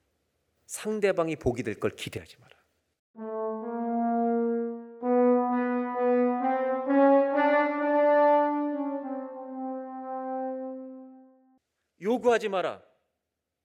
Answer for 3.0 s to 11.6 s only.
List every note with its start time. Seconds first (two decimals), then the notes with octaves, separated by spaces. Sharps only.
3.16 A3
3.63 A#3
5.02 B3
5.49 B3
5.94 B3
6.40 C4
6.87 C#4
7.33 D4
7.79 D4
8.71 C#4
9.02 C4
9.34 C4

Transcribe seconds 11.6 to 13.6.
요구하지 마라.